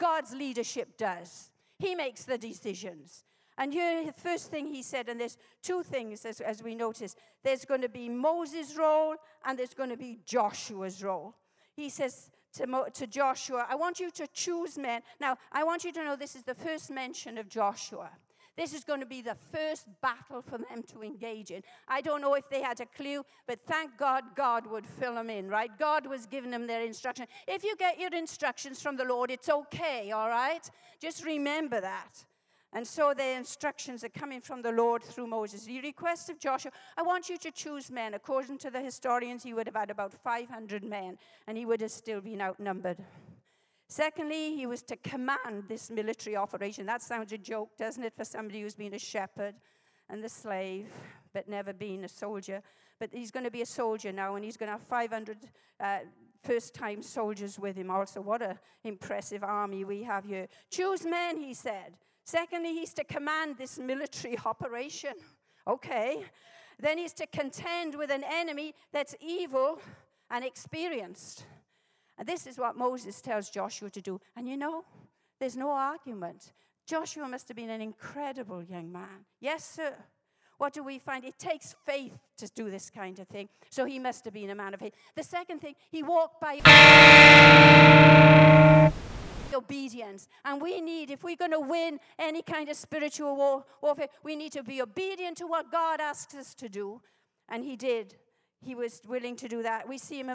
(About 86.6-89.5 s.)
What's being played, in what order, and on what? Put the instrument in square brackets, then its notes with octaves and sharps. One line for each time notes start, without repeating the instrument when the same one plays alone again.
[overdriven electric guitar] D#3 D4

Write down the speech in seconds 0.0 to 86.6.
God's leadership does. He makes the decisions. And here, the first thing he said, and there's two things as, as we notice there's going to be Moses' role and there's going to be Joshua's role. He says, to, to Joshua, I want you to choose men. Now, I want you to know this is the first mention of Joshua. This is going to be the first battle for them to engage in. I don't know if they had a clue, but thank God God would fill them in, right? God was giving them their instruction. If you get your instructions from the Lord, it's okay, all right? Just remember that. And so the instructions are coming from the Lord through Moses. He requests of Joshua, I want you to choose men. According to the historians, he would have had about 500 men, and he would have still been outnumbered. Secondly, he was to command this military operation. That sounds a joke, doesn't it, for somebody who's been a shepherd and the slave, but never been a soldier. But he's going to be a soldier now, and he's going to have 500 uh, first time soldiers with him also. What an impressive army we have here. Choose men, he said. Secondly, he's to command this military operation. Okay. Then he's to contend with an enemy that's evil and experienced. And this is what Moses tells Joshua to do. And you know, there's no argument. Joshua must have been an incredible young man. Yes, sir. What do we find? It takes faith to do this kind of thing. So he must have been a man of faith. The second thing, he walked by